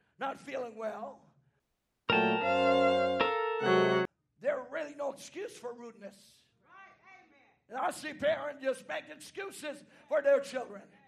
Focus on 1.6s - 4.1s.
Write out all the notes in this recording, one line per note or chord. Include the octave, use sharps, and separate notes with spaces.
A#2 F#3 A3 A#4 G5 A5
F#2 C#4 C5 F5
A4 A#4
C3 F#3 G#3 F#5